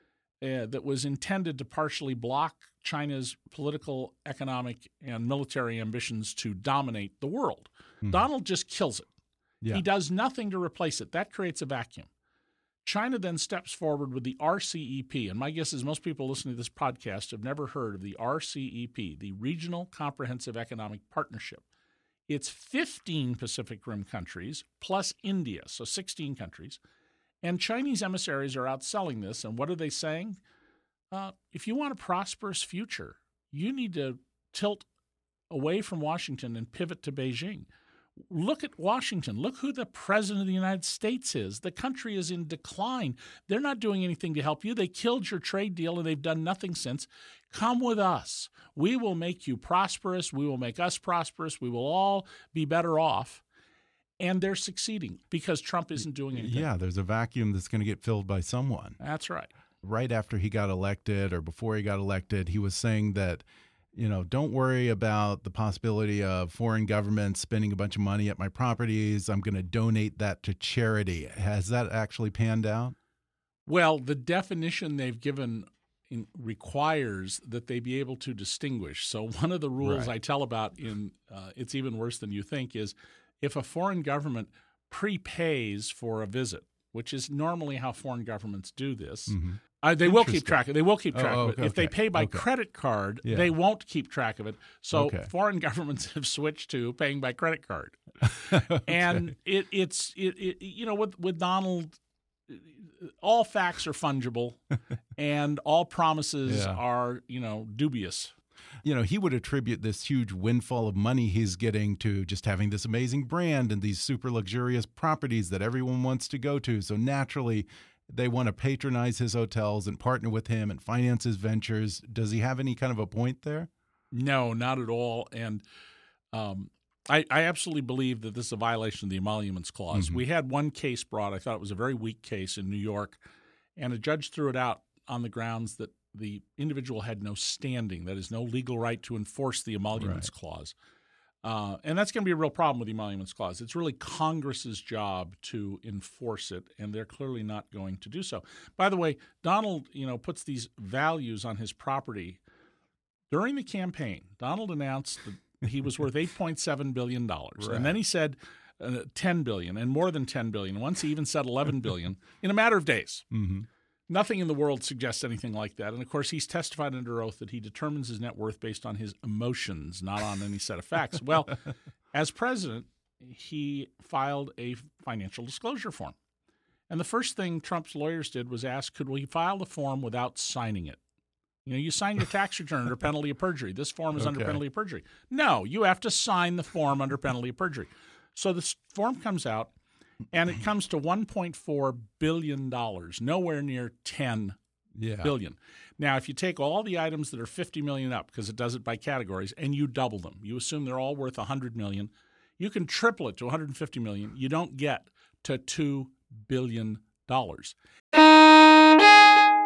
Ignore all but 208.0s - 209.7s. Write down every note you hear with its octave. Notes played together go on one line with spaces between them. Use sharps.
D#4
G#4